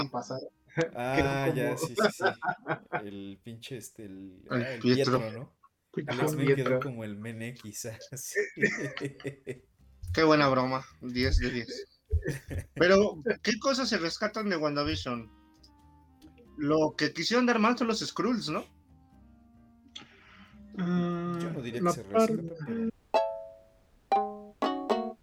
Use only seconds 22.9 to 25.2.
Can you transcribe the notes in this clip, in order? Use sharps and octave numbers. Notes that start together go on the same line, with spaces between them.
C#5 E5 A5
G#3 G5
C#4 D#4 F#4
A3 A#3 F#4